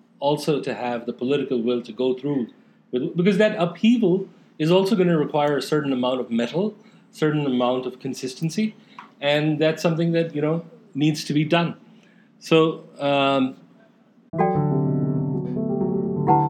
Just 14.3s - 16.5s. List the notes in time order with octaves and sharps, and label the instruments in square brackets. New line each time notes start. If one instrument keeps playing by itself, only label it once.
[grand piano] E3
[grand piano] F#3 [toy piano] F#4 A4 D5 G5
[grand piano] D3
C3
B2
C3
D3
F#3
B3
A3
G3
F#3
A3
G3
F#3
D3
[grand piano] D3 [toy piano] E4 G4 B4 F#5 A5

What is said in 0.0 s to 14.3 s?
also to have the political will to go through with because that upheaval is also going to require a certain amount of mettle, certain amount of consistency, and that's something that you know needs to be done. So, um,